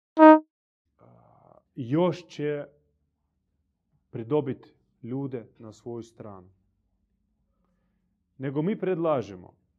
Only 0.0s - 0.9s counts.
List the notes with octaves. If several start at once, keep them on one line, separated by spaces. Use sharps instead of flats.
D#4